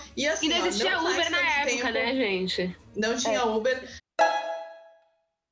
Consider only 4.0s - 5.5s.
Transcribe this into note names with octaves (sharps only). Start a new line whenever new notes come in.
E5 G#5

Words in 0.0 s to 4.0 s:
E assim, E não ó, existia não faz Uber na tanto época, tempo- né, gente? Não tinha Uber.